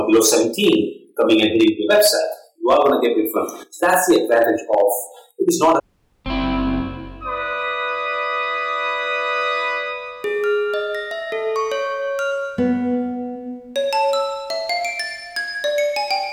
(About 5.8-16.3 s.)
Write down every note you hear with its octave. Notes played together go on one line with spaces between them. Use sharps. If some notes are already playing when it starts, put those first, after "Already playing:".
F#1 C4 E4
E4 B4 D5 D#6
G#4
F6
D#5
A#6
E5
A4
C#6
C#5
F6
B3
C#5
A5
E6
E5
F5
D7
A6
G#6
D5
C#7
G#5
G5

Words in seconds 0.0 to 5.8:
know below 17 coming and hitting your website. You are going to get different. So that's the advantage of it is not